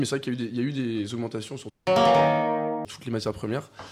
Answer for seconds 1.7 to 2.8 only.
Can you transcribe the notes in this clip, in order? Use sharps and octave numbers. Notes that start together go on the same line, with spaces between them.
F#3
A#3
E3
D#3